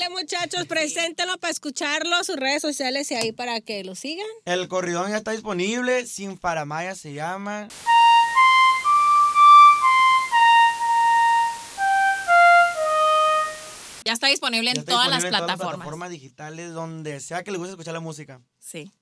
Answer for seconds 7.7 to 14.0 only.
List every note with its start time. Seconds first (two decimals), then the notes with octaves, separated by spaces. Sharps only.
7.88 A#5
8.37 C6
8.86 D6
9.35 D6
9.84 C6
10.33 A#5
10.81 A#5
11.79 G5
12.29 F5
12.77 D#5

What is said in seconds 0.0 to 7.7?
muchachos, preséntenlo para escucharlo, sus redes sociales y ahí para que lo sigan. El corridón ya está disponible, Sin Faramaya se llama.